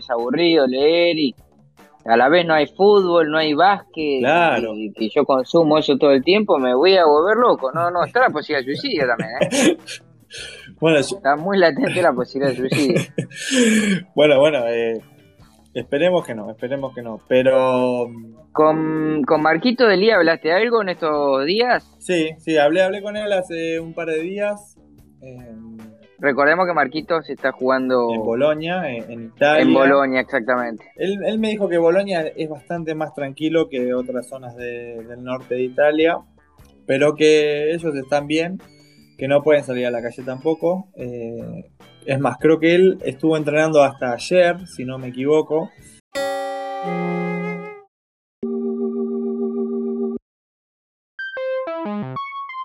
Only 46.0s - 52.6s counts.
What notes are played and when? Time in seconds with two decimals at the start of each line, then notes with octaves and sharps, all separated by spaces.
46.15 C#4 G4
46.85 F3 G#4
48.43 A#3 G4
51.19 G6
51.37 C5
51.67 E4
51.85 G#3
52.02 C3
52.16 C#6
52.49 C6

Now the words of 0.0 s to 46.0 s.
es aburrido leer y a la vez no hay fútbol, no hay básquet. Claro. Y que yo consumo eso todo el tiempo, me voy a volver loco. No, no, está la posibilidad de suicidio también, ¿eh? Bueno, Está muy latente la posibilidad de suicidio. bueno, bueno, eh, esperemos que no, esperemos que no. Pero ¿Con, con Marquito Delía hablaste algo en estos días? sí, sí, hablé, hablé con él hace un par de días. eh, Recordemos que Marquitos está jugando en Bolonia, en, en Italia. en Bolonia, exactamente. Él, él me dijo que Bolonia es bastante más tranquilo que otras zonas de- del norte de Italia, pero que ellos están bien, que no pueden salir a la calle tampoco. Eh, es más, creo que él estuvo entrenando hasta ayer, si no me equivoco,